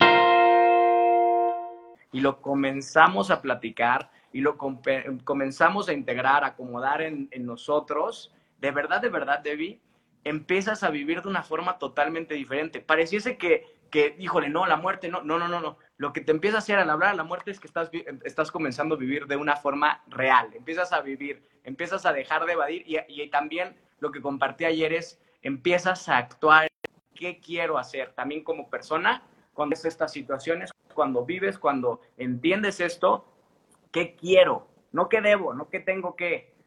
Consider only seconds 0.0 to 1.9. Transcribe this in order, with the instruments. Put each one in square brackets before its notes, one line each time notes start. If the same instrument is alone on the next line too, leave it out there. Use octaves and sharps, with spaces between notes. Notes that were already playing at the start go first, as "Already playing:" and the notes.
[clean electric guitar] F4 A#4 C5